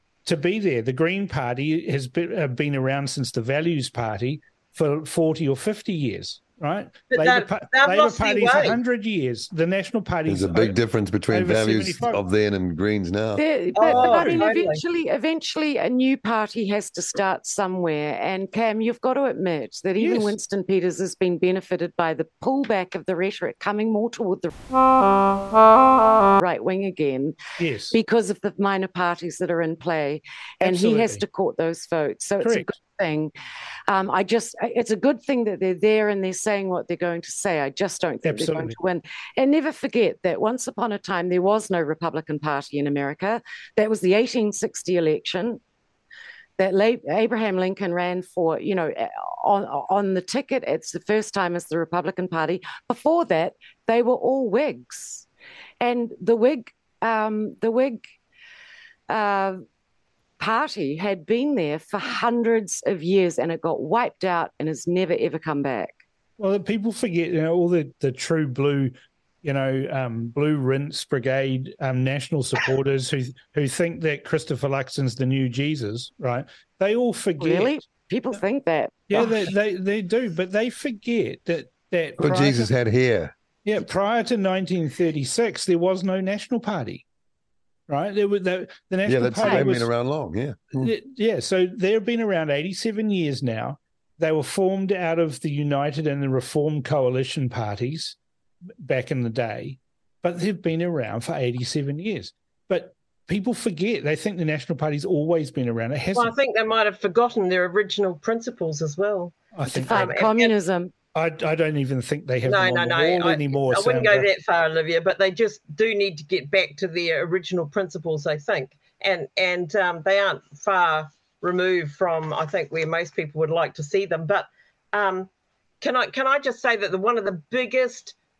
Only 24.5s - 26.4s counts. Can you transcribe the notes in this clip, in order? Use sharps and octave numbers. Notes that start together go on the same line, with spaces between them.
C4
G3
A3
C4
A3
G3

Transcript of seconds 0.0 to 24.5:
To be there. The Green Party has been, uh, been around since the Values Party for 40 or 50 years right? But Labour, that, that Labour Party's hundred years. The National Party. There's a big over, difference between values 75. of then and Greens now. But, oh, but, I mean, totally. eventually, eventually, a new party has to start somewhere. And Cam, you've got to admit that even yes. Winston Peters has been benefited by the pullback of the rhetoric coming more toward the